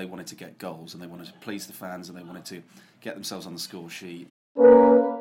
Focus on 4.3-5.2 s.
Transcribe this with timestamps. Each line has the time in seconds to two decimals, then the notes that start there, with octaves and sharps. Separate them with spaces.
4.58 A#3 C#4 A#4 B4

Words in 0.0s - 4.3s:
they wanted to get goals and they wanted to please the fans and they wanted to get themselves on the score sheet,